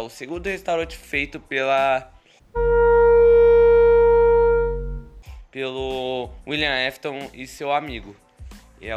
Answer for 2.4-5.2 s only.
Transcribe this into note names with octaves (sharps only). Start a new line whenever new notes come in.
F#1 A#4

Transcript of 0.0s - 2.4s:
é o segundo restaurante feito pela